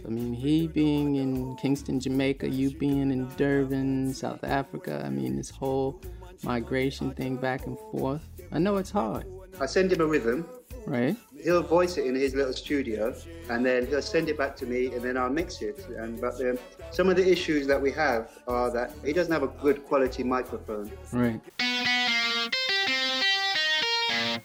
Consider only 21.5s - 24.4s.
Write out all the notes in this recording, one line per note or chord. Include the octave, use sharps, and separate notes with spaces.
B3
B3
A#3
C5
G4
C4
G4
D#4
A#4
A#2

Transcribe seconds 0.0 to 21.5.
I mean, he being in Kingston, Jamaica, you being in Durban, South Africa. I mean, this whole migration thing back and forth. I know it's hard. I send him a rhythm, Right. He'll voice it in his little studio, and then he'll send it back to me, and then I'll mix it. And but um, some of the issues that we have are that he doesn't have a good quality microphone. Right.